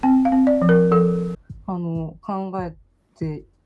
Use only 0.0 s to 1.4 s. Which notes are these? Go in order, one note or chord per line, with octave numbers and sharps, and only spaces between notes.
C4 G5
F5
C4
D5
F3
A#4
F3 A4